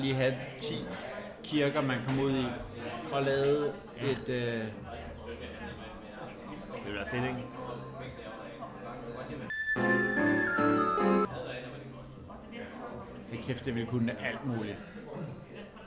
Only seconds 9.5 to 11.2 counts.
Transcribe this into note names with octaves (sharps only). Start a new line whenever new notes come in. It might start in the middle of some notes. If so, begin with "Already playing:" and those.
Already playing: A6
B2 G#3 C4 F4
A2 F#3 A3 D4 G#6
A6
G#6
F6
A2 F#3 A3 D4 E6
D#6
G3 C4 F4 G#4 E6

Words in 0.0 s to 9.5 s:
lige have 10 kirker, man kom ud i, og lavede et... Øh... Det ville være fedt, ikke?